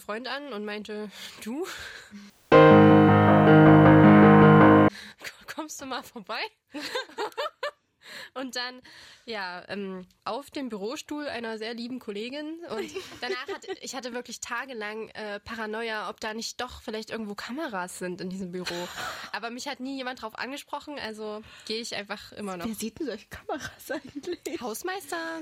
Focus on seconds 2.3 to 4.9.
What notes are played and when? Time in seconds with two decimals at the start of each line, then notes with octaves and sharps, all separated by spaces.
2.52 D#3 C5
2.71 G#2
2.90 G#2
3.08 G#2
3.28 G#1
3.47 D#3
3.66 G#1
3.85 G#1
4.04 G#2
4.22 D#3
4.41 D#3
4.60 G#1